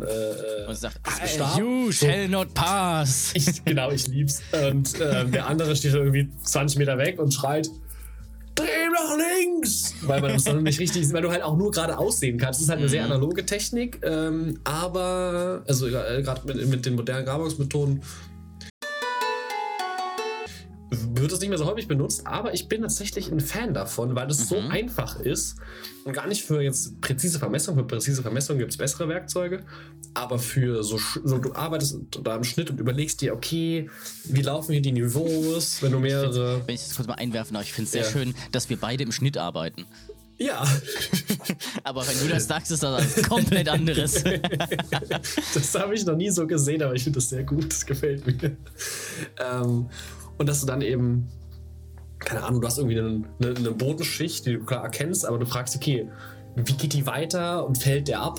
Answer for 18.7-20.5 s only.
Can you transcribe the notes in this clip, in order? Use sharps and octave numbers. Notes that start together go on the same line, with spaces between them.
D5
B4
A4
G#4
F#4
F#4
A4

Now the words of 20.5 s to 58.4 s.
wird es nicht mehr so häufig benutzt, aber ich bin tatsächlich ein Fan davon, weil es mhm. so einfach ist und gar nicht für jetzt präzise Vermessung. Für präzise Vermessung gibt es bessere Werkzeuge, aber für so, so, du arbeitest da im Schnitt und überlegst dir, okay, wie laufen hier die Niveaus, wenn du mehrere. Wenn ich das kurz mal einwerfen darf, ich finde es sehr ja. schön, dass wir beide im Schnitt arbeiten. Ja. aber wenn du das sagst, ist das was komplett anderes. das habe ich noch nie so gesehen, aber ich finde das sehr gut. Das gefällt mir. Ähm, und dass du dann eben, keine Ahnung, du hast irgendwie eine, eine, eine Bodenschicht, die du klar erkennst, aber du fragst, okay, wie geht die weiter und fällt der ab?